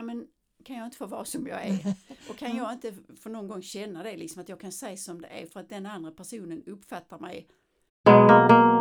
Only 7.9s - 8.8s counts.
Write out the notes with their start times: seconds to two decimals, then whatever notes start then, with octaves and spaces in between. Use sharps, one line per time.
8.06 B2 F#3 G#3 B3
8.29 A#3
8.49 A#3